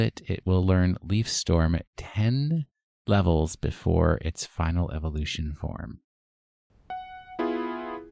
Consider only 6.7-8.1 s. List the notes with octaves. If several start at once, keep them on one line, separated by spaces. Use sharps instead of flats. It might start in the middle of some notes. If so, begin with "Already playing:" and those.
F#5
B3 E4 F4 G#4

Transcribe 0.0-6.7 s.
it, it will learn Leaf Storm at 10 levels before its final evolution form.